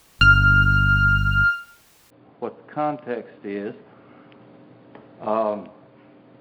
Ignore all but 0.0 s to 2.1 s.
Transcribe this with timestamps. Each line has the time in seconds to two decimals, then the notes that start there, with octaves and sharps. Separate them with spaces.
0.21 G1 F6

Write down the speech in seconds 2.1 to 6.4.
what the context is. Um,